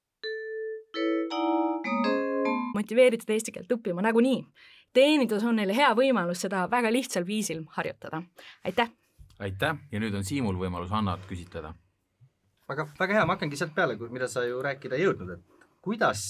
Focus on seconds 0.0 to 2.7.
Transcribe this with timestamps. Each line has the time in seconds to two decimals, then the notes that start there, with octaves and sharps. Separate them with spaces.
0.24 A4
0.94 E4 A4 B4 C#5
1.30 D#4 E4 D5 F#5 G#5 A#5
1.84 G#3 A#3 B3 C#5 A#5 D#6
2.04 C#4 G#4 C5 D#5 C6
2.45 A3 B3 A5 C6